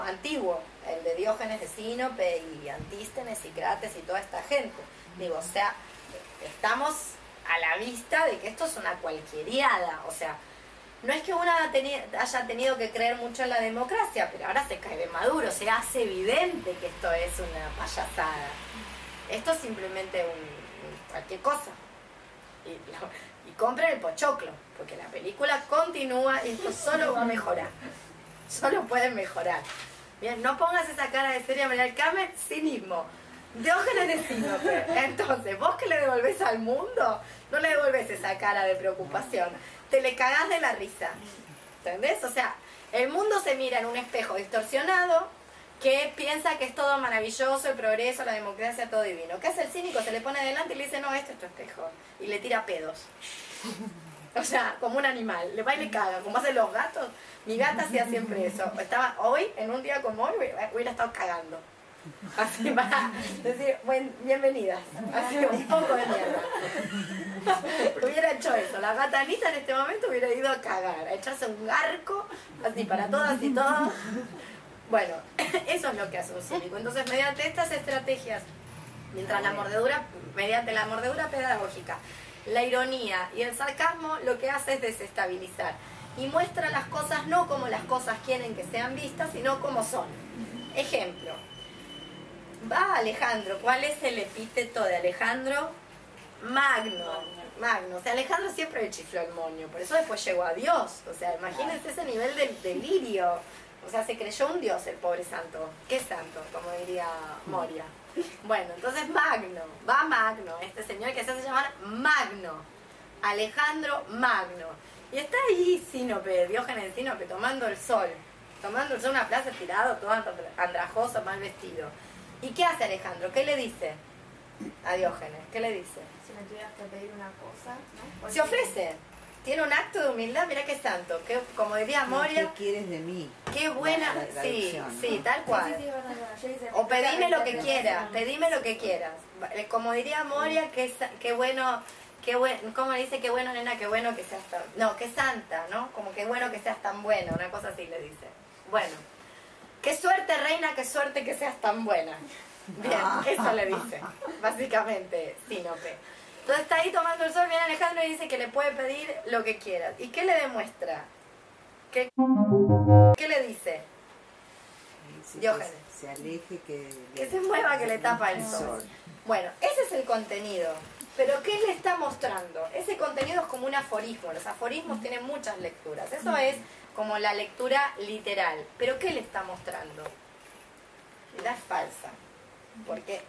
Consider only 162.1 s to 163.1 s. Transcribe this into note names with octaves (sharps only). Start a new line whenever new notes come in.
C4
G#3
C3
G#2
G#2